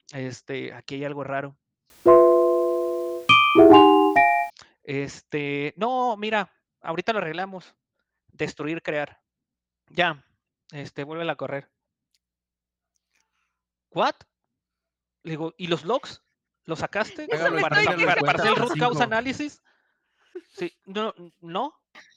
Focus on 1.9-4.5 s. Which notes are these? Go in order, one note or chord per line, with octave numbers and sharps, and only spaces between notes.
F4 B4 E5 C6
D6 D#6 D7 D#7 G7
E4 F4 G4 G#4 E5 F#5
D#4 G4 F#5 G#5 C6 F7
F5 G#5 A#6 D7